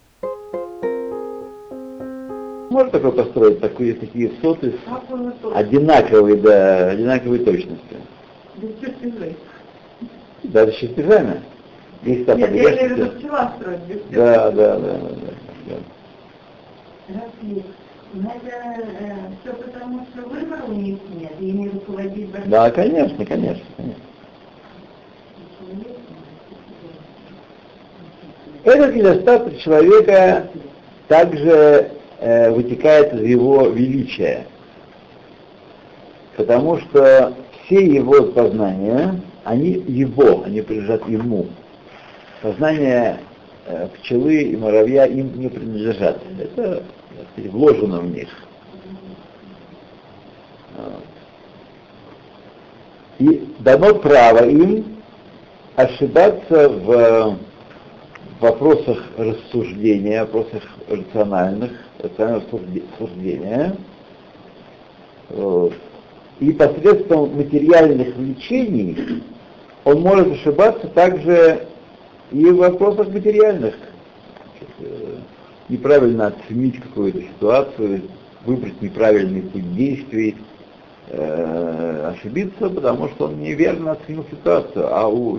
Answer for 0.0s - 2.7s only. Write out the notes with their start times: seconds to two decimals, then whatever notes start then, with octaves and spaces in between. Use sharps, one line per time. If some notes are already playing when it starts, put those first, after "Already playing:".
0.23 G#4 C5
0.53 F4 C5
0.82 C4 A#4
1.11 G#4
1.41 G#4
1.71 C4
2.00 C4
2.29 G#4